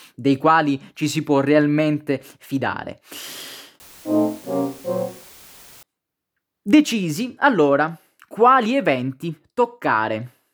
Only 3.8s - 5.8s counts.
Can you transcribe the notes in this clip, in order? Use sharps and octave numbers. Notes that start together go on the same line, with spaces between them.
A#2 A3 C4 D#4
C3 F#3 A#3 C#4
A#2 F#3 C4 C5